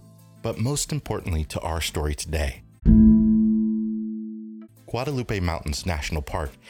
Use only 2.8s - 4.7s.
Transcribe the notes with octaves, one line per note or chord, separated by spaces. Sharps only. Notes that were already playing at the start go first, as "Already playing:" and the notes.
A3 E4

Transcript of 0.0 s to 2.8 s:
But most importantly to our story today,